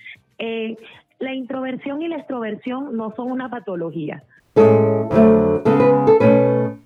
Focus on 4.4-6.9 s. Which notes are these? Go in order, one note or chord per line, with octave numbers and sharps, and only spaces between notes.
A2 G#3 C#4 A4
F2 D3 F#3 A3
C#3 G#3 B3 A4
B4
A4
B2 A3 C#4 B4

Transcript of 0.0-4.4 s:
Eh, la introversión y la extroversión no son una patología,